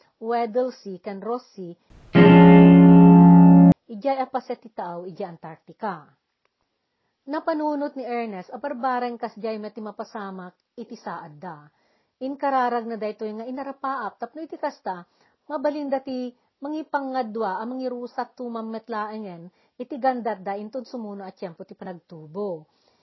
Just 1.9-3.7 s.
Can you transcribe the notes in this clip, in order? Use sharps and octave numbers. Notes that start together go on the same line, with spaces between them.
F3 G#3 C#4 D4 F4